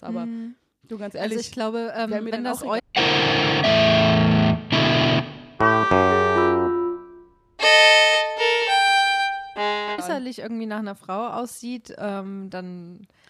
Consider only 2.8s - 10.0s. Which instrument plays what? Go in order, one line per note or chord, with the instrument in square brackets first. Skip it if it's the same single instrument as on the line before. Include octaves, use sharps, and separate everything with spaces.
[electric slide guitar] D3 E4 A#4 C5 F#5
E2 A2 E3 A3 B3 E5
B2 D3 E4
[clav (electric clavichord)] A2 [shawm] G4
[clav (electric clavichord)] F#2
[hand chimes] G#4
F4 B5 E6
[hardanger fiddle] A4 D#5
A4 A#4
G5
G#3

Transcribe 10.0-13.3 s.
äußerlich irgendwie nach einer Frau aussieht, ähm, dann,